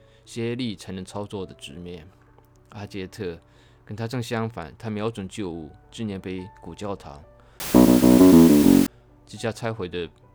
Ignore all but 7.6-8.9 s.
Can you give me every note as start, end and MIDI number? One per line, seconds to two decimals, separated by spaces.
7.74 7.81 35
7.86 7.96 35
8.02 8.17 35
8.19 8.28 42
8.32 8.44 40
8.49 8.63 38
8.63 8.81 30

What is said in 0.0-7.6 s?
协力才能操作的直面。阿杰特跟他正相反，他瞄准旧物，纪念碑、古教堂、